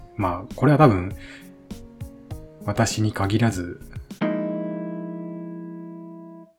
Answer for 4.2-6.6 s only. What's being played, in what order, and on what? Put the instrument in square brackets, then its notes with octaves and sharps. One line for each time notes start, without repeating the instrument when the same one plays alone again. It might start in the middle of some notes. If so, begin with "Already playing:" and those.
[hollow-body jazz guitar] F3 G#3 A#3 D#4 E4